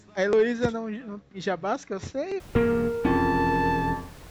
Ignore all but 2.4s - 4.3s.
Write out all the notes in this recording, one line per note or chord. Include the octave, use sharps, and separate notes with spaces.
E1 G2 A#3 A#4
E1 F2 C#4 A5